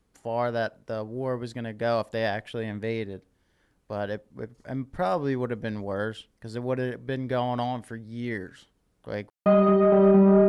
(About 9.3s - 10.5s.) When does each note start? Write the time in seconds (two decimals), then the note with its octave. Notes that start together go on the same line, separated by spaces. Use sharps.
9.46 G3 D#5
9.68 G3
9.92 G3
10.14 G3